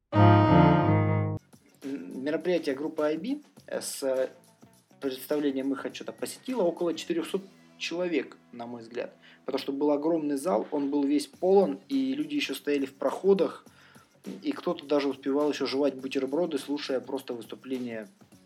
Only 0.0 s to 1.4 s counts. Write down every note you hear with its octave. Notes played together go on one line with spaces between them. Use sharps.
G#2 F3 D#4
F2 D3 F3
G#2 D#3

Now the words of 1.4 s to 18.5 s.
Мероприятие группы IB э, с представлением их отчета посетило около 400 человек, на мой взгляд. Потому что был огромный зал, он был весь полон, и люди еще стояли в проходах, и кто-то даже успевал еще жевать бутерброды, слушая просто выступление